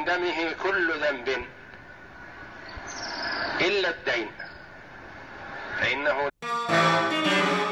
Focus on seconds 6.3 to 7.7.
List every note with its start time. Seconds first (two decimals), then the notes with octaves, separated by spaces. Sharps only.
6.42 A#3
6.69 G#2 C3 E3
7.10 D#4
7.24 F#3 G3 D4
7.38 F2 G#3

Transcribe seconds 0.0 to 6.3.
دمه كل ذنب إلا الدين. فإنه